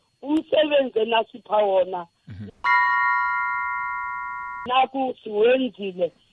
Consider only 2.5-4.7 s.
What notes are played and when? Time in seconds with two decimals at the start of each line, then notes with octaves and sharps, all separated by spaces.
2.64 B5 C#6 F6 A#6 C7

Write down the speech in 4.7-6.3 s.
naku siwenzile.